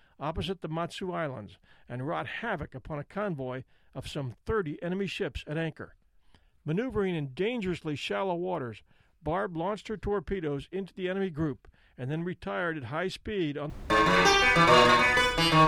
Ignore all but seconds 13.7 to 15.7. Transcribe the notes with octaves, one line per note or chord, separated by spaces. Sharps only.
G#2
F2
G4
B3
E3
A#2
A#2
B3
B4
E3
D#3